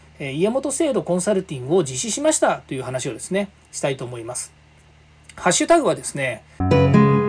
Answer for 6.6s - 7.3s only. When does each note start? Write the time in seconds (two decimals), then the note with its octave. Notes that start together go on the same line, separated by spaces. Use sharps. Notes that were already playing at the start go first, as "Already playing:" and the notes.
Already playing: F#2
6.71 C#3 B4
6.94 G#3